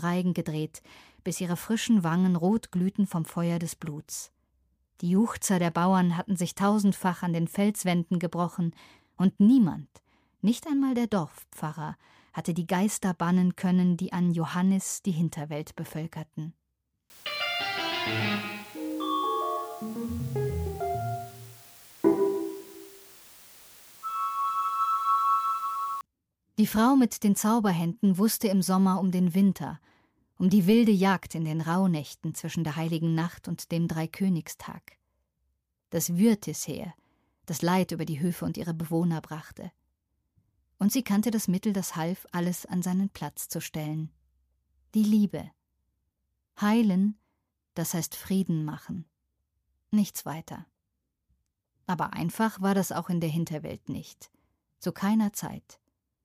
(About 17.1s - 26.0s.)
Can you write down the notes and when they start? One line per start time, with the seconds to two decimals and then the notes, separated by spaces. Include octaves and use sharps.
17.27 D5
17.41 F5
17.61 G4
17.79 E4
17.93 F4
18.06 A2
18.21 G#3
18.60 G#5
18.75 D#4 A#4 C5
19.00 F#4 G#5 C#6 D6
19.23 F4 A4 G#5
19.41 D#5 F5
19.82 A3
19.96 A#3
20.08 F2
20.20 C3
20.36 G#4
20.49 E2
20.66 G4
20.80 F5
20.94 A#2
22.04 E4 G4
24.03 C#6 E6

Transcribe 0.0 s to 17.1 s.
Reigen gedreht, bis ihre frischen Wangen rot glühten vom Feuer des Bluts. Die Juchzer der Bauern hatten sich tausendfach an den Felswänden gebrochen, und niemand, nicht einmal der Dorfpfarrer hatte die Geister bannen können, die an Johannes die Hinterwelt bevölkerten.